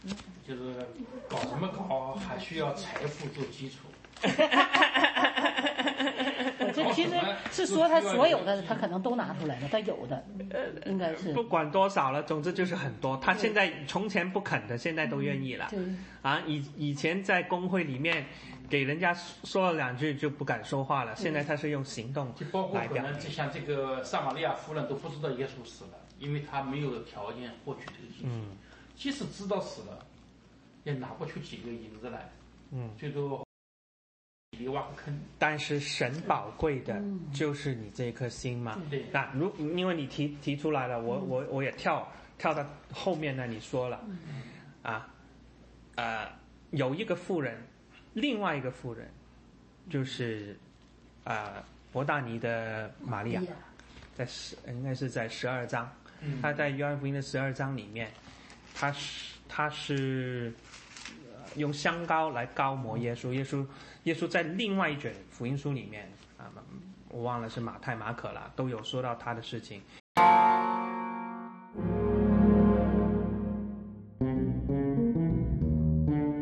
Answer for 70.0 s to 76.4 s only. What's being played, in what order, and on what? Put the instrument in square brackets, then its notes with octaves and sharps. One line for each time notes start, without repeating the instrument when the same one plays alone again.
[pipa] F3 [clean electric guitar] F#3 A#3
[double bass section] C2 G#2 F3 F#3 G#3 A#3
[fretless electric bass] C3
B1
C#3
A#3
E3
B1
D2
D#2
D3